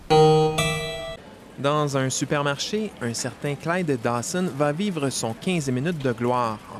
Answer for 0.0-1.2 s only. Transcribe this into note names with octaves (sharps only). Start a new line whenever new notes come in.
D#3
E5 D6